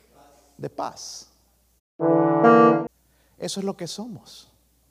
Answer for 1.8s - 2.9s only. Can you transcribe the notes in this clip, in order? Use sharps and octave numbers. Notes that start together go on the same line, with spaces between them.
D3 E3
A#3